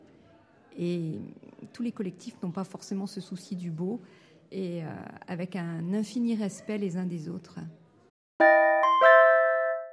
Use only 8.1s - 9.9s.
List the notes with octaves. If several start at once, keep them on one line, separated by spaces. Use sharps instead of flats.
E4 D#5 G5 A6
C6
C5 E5 E6 G6 A6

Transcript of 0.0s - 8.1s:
Et tous les collectifs n'ont pas forcément ce souci du beau, et euh, avec un infini respect les uns des autres.